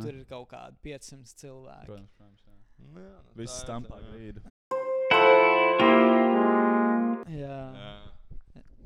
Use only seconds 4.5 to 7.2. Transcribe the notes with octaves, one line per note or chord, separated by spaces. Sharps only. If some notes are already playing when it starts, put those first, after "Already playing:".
C5
F3 E4 A4 C5 F#5
A#3 E4 F4 G4
G#3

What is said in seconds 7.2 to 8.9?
Jā. Jā.